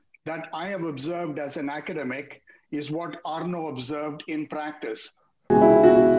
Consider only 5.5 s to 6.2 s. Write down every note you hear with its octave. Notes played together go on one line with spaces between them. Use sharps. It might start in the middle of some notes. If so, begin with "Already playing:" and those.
Already playing: C#2 C3 E3 F#4 G#4
E4
F#4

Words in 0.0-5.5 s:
that I have observed as an academic is what Arno observed in practice.